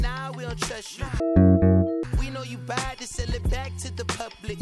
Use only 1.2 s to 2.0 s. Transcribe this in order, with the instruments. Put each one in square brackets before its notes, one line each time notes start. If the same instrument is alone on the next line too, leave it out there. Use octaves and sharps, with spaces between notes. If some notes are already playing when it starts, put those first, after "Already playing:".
Already playing: [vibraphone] E4 A#4 E5
[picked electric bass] F#2
F#2
[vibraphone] E4 A#4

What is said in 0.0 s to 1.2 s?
Nah, we don't trust you.